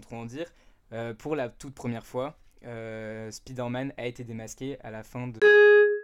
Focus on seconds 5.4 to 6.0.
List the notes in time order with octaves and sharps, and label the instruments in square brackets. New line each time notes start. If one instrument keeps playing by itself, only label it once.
[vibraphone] G#4